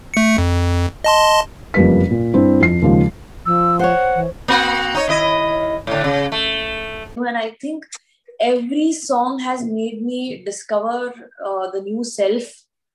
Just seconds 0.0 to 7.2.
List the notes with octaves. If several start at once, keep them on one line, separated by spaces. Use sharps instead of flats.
A3 C#7
F2
D#5 A5 C6
F#1 F2 G3 A#3 B4 B6
A#2
G2 C4 D4 E4
F2 C7
D#2 C#3 F3 G#3
F3 E6
C5 C#5 F#5
E3
A#3 C4 F#4
D#4 C#5
D#2 E4 D#5
A2 D3
C#3
A3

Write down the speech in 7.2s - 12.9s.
हूँ and I think every song has made me discover the new self